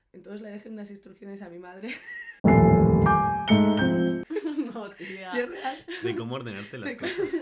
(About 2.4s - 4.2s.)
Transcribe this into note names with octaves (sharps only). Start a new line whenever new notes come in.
D#1 A1 F2 A4 G#5 C7
G#5 D6 G6
G#2 A3 C#7 G7
F3 C4 G6 G7